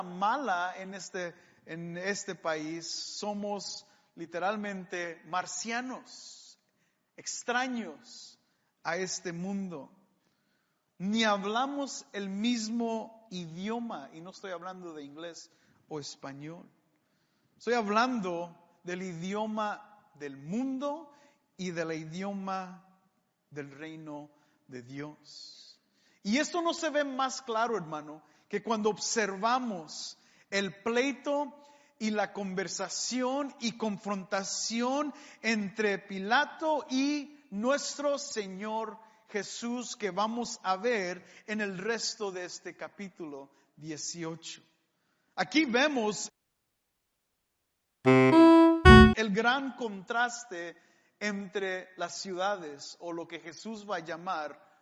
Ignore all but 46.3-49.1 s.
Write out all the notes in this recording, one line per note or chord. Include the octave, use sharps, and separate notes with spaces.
C3
E4
D#1 B1 A3 F#4